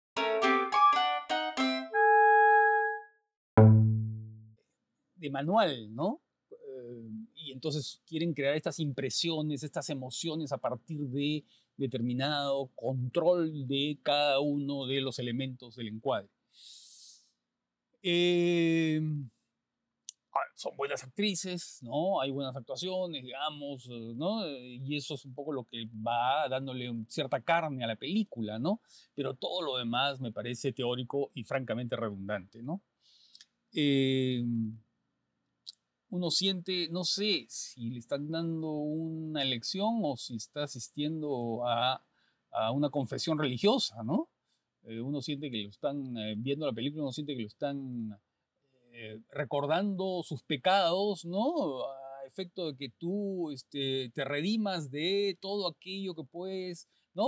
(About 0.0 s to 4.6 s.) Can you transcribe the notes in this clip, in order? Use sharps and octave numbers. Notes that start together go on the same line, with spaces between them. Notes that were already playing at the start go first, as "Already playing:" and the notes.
A3 C#4 A#4
B3 C4 G4 D6
G#5 C#6 D6
D4 F#5
D#4 F#5
C4 E5
A4 G#5
A2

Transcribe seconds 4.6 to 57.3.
de, manual, ¿no? Y entonces quieren crear estas impresiones, estas emociones a partir de determinado control de cada uno de los elementos del encuadre. Eh, Ah, son buenas actrices, ¿no? Hay buenas actuaciones, digamos, ¿no? Y eso es un poco lo que va dándole cierta carne a la película, ¿no? Pero todo lo demás me parece teórico y francamente redundante, ¿no? Eh, uno siente, no sé si le están dando una lección o si está asistiendo a, a una confesión religiosa, ¿no? Eh, uno siente que lo están viendo la película, uno siente que lo están eh, recordando sus pecados, ¿no? A efecto de que tú este, te redimas de todo aquello que puedes, ¿no?